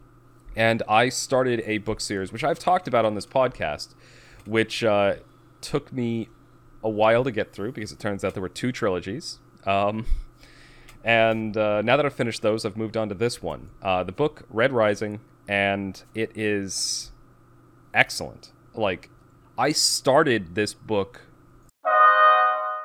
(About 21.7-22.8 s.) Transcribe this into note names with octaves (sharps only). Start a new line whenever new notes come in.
C#4 C5 D#5 F#5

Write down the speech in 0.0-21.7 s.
and I started a book series which I've talked about on this podcast, which uh, took me a while to get through because it turns out there were two trilogies. Um, and uh, now that I've finished those, I've moved on to this one. Uh, the book Red Rising, and it is excellent. Like, I started this book